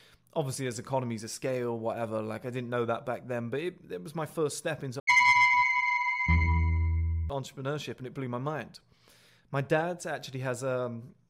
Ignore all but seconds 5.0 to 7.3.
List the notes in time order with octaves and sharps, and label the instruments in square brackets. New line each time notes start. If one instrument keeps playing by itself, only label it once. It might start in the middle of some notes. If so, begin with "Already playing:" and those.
[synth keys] B5 C7 C#7
[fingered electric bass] E2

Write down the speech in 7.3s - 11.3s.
entrepreneurship, and it blew my mind. My dad actually has um,